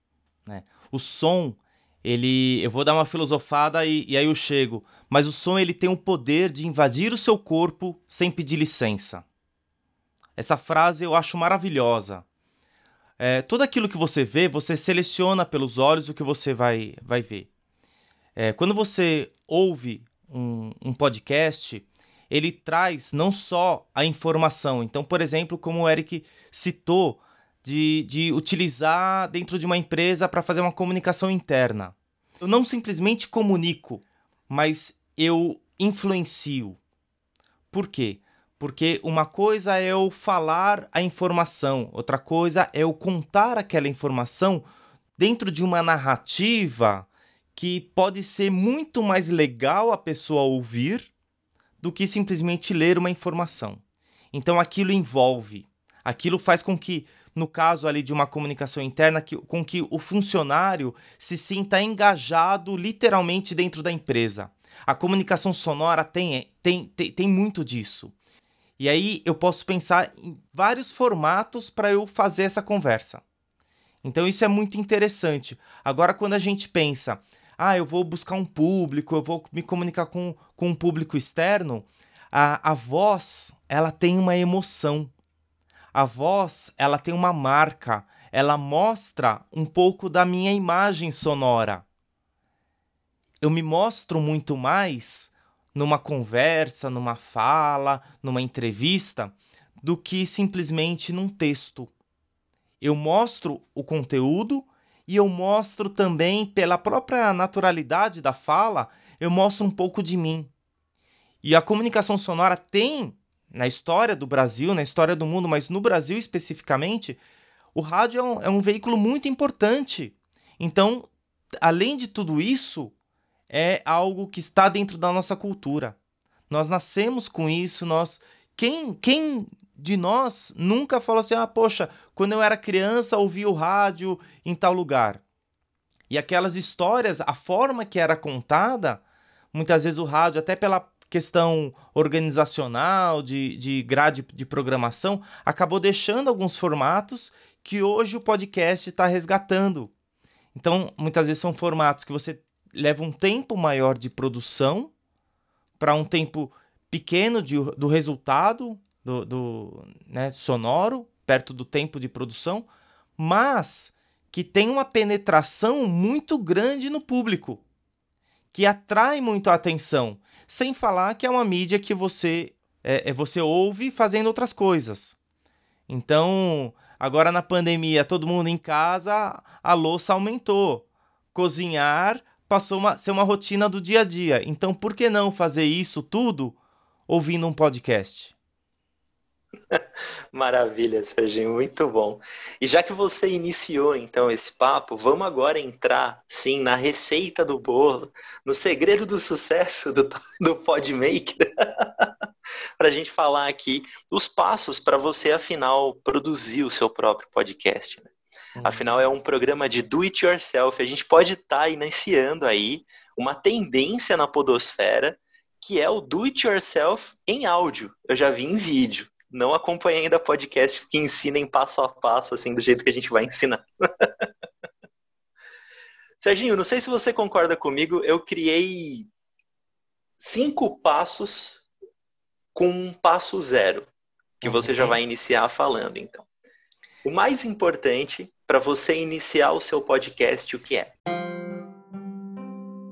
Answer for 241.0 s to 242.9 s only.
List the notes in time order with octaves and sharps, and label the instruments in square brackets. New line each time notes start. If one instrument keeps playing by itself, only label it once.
[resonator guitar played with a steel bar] F3 [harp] G3
[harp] G3
G3
C4